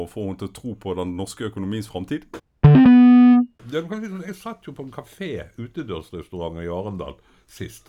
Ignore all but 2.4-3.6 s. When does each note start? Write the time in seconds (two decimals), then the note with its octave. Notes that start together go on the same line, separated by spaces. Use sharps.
2.64 D3
2.75 C4
2.86 B3